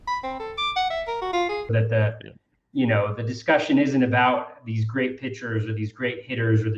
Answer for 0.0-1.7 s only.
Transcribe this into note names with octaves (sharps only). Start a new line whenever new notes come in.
B5
C4
A4
D6
F#5
E5
A#4
F#4
F4
G#4